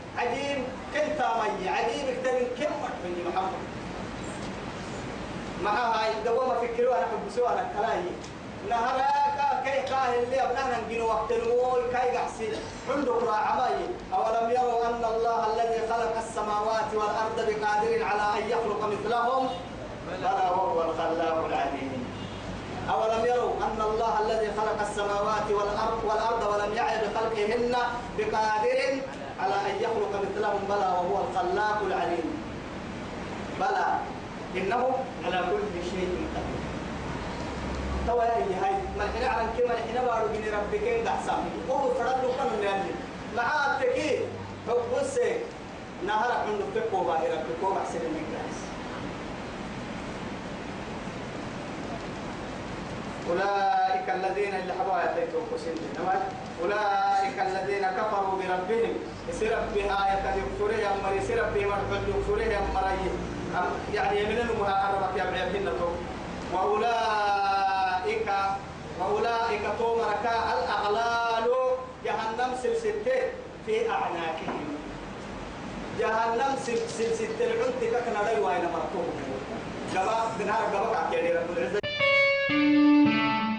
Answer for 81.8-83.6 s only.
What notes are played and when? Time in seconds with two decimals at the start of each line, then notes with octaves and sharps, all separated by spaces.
81.85 D5
82.01 C#5
82.50 D4
83.06 A3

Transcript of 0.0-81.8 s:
عجيب كنت مي عجيب أكتر كم من محمد. مع هاي دوما فكروا أنا بسوا أنا كلاي نهارك كي كاه اللي أبنانا نجينا وقت المول كي قحسين عندك راعمي أولم يروا أن الله الذي خلق السماوات والأرض بقادر على أن يخلق مثلهم؟ بلى وهو الخلاق العليم. أولم يروا أن الله الذي خلق السماوات والأرض والأرض ولم يعي بخلقهن بقادر على أن يخلق مثلهم. بلى وهو الخلاق العليم. بلى. إنه على كل شيء قدير. توا هي هاي ما إحنا على كم إحنا بارو بين ربك إن دحسام هو فرد لو كان نعمل مع التكي بس نهار من نفكوا باهي ربك أحسن من الناس أولئك الذين اللي حبوا يتيتوا قسين أولئك الذين كفروا بربهم. يصير بها يكاد يكفره يا مري يصير بها يكفره يا مري يعني يمنن مها أربك يا بعيبين وأولئك وأولئك تومرك الأغلال جهنم سلسلته في أعناقهم. جهنم سلسلة العنت كنا لا يوين مرتوه جبا بنار جبا كعكيري رب العزة